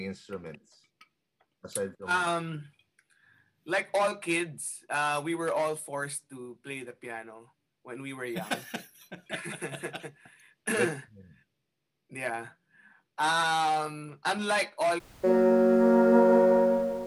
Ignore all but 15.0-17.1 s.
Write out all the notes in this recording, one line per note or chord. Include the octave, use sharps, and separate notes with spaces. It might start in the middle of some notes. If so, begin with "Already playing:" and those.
F#3 A#3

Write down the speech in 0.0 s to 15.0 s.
instruments? Aside from... Um, like all kids, uh, we were all forced to play the piano when we were young. yeah. Um, unlike all